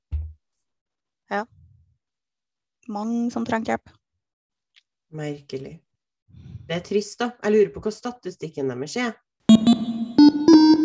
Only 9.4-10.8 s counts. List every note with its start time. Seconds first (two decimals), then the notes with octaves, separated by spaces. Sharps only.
9.49 A3
9.67 A#3
10.18 D4
10.48 E4
10.53 D#4